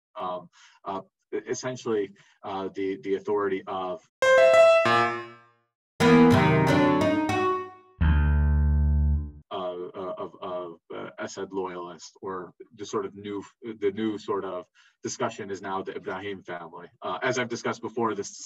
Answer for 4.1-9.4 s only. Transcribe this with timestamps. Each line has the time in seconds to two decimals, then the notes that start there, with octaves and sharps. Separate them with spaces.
4.22 C5
4.38 E5
4.54 E5
4.85 A#2
6.00 E3 A#3 B3
6.31 F#2 C3 D#3
6.67 D3 F#3 D4
7.01 D#4
7.29 F#4
8.01 D2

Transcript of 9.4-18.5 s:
uh, of, of uh, Assad loyalists, or the sort of new the new sort of discussion is now the Ibrahim family. Uh, as I've discussed before, this is